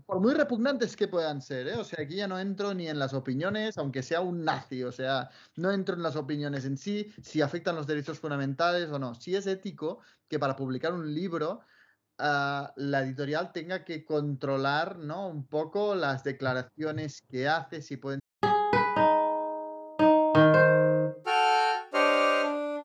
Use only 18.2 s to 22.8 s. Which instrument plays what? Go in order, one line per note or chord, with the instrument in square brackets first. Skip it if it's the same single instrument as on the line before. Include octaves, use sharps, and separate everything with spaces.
[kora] G#4
B4
D#4
D#4
D#3
C5
[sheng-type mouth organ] F#4 A4 G5 F6
D4 G4 C5 C#5 D#5 F6
D4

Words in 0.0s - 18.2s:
muy repugnantes que puedan ser, ¿eh? o sea, aquí ya no entro ni en las opiniones, aunque sea un nazi, o sea, no entro en las opiniones en sí, si afectan los derechos fundamentales o no, si es ético que para publicar un libro ah, la editorial tenga que controlar ¿no? un poco las declaraciones que hace, si pueden